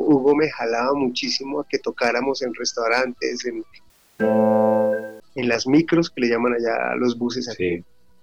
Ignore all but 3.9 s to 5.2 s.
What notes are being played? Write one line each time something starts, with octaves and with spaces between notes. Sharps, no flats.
A2 A3 C5